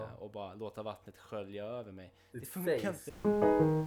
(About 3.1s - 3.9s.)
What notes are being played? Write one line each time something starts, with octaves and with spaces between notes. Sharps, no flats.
G#3
D#4 G#4 B4 D#5
D#3